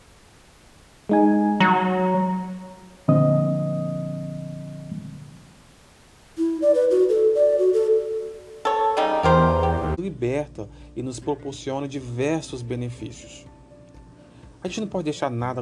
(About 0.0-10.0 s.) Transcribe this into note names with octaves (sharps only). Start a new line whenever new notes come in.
G#3 D#4 G#5
F#3 A#5
A#2 D3 F3 C4 D#5 D#6
E4
D5
B4
F#4
A4
D5
F#4
A4
A4 C#5
C#3 G3 D#4
E2 G4 A#4 C5
G4
D#2